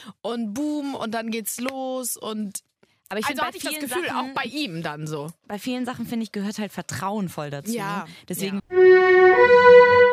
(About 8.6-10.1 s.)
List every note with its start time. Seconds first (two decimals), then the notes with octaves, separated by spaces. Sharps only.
8.74 F#4
9.37 B4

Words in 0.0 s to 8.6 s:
und boom und dann geht's los und Aber ich also hatte ich das Gefühl, Sachen, auch bei ihm dann so. bei vielen Sachen finde ich gehört halt Vertrauen voll dazu. Ja, Deswegen ja.